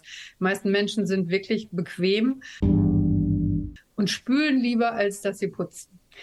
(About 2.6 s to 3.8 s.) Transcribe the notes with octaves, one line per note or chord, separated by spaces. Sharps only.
G#1 E2 G2